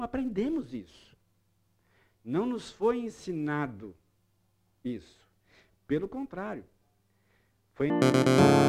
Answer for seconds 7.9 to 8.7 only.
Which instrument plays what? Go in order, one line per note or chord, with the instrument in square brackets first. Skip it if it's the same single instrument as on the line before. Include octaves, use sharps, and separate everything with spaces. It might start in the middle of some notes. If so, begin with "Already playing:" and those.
Already playing: [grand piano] F3 A#3 D4
[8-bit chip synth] C3
C3
C3
[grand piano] G#2 F3 A3 [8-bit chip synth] C#3